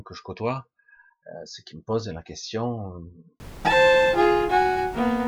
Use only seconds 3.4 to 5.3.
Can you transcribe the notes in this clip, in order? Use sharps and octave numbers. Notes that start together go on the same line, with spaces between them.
C5 A5
F4 G#4
F#4 G#5
A#3 B3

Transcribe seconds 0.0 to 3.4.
que je côtoie, ce qui me pose la question